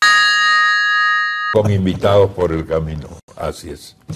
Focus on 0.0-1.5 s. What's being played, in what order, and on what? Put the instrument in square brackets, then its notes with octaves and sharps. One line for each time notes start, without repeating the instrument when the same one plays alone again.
[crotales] D#6 G#6 A#6